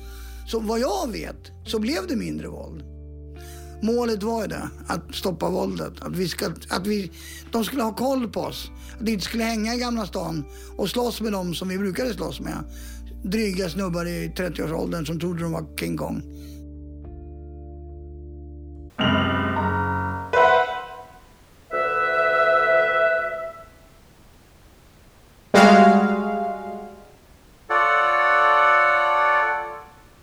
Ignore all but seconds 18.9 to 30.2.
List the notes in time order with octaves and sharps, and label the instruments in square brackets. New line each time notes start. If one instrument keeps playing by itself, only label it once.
[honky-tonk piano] F#1 C#2 C3 G#3 F7 F#7
F#1 A#5
B4 C5 E5 F#5
[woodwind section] D2 B4 E5
[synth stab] G3 G#3 F#4 F5
[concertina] F4 A4 C#5 D5 F#5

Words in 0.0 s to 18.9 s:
Så vad jag vet så blev det mindre våld. Målet var ju det, att stoppa våldet. Att, vi ska, att vi, de skulle ha koll på oss. Att vi inte skulle hänga i Gamla stan och slåss med dem som vi brukade slåss med. Dryga snubbar i 30-årsåldern som trodde de var King Kong.